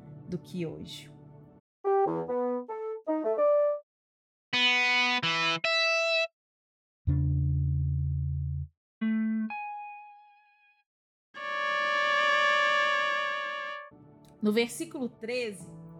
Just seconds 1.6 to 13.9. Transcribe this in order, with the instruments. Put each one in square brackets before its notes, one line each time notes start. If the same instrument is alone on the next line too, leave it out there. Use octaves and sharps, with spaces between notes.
[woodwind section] G4
E2
B3
A4
D#4
A3
D5
[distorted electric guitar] B3
E3
E5
[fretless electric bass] E2 C#3 D4
[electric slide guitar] A3
G#5
[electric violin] C#5 D5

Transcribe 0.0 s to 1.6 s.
do que hoje.